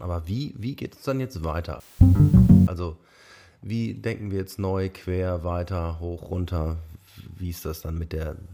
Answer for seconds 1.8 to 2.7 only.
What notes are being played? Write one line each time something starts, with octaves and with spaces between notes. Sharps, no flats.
F#2 C4
G2 D3
C2 F#2 A#2 F#3
F#2 D3 F#3 A#3